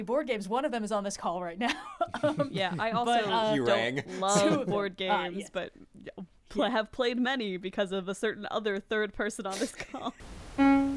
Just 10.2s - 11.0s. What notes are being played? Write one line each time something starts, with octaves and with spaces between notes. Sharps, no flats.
C#4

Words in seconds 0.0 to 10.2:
board games. One of them is on this call right now. um, Yeah, I also But, uh, You don't rang. Love of board them. Ah, games, yeah. but pl- have played many because of a certain other third person on this call.